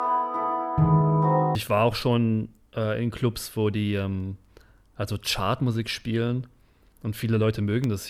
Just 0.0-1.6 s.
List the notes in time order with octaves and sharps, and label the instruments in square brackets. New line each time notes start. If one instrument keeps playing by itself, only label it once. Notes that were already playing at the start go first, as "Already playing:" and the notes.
Already playing: [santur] B3 E4 A4
E4 A4
[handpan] D#3 [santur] G#3
[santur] C4 D#4 F#4